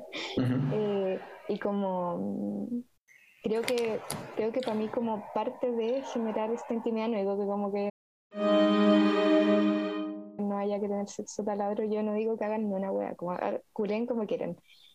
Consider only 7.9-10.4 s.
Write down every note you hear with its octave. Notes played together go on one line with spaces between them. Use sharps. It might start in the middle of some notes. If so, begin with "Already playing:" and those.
G3 G#3 D#4 G4 D#5